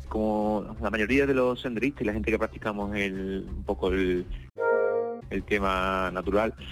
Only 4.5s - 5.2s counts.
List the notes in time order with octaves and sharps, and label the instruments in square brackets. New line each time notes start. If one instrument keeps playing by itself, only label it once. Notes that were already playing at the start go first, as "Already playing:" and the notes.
[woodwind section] G#2 [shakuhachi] A#4
[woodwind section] A#3